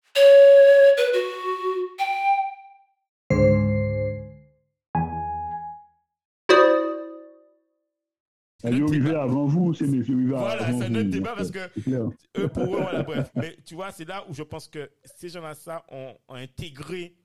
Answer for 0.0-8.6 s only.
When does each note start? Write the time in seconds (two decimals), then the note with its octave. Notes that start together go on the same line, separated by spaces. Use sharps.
0.16 C#5
0.97 B4
1.13 F#4
1.99 G5
3.30 C#2 G#2 D3 G#3 C5 C7
4.95 E2 G#5
6.49 E4 F#4 C5 D5 D#6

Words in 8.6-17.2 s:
c'est est débat. avant vous, c'est messieurs arrivés Voilà, c'est un vous, autre donc, débat parce euh, que eux pour eux, voilà, bref. Mais tu vois, c'est là où je pense que ces gens-là, ça, ont, ont intégré